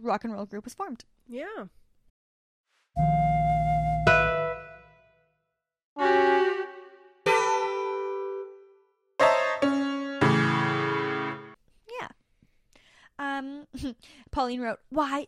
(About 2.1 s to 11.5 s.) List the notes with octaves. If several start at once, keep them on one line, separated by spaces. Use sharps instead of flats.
A#1 D#3 F3 F5
B4 E5
C#4 F#4 G4
G4 A4 B4
C5 C#5 D#5 E5 A5 A#5
C#4
A2 C#3 E3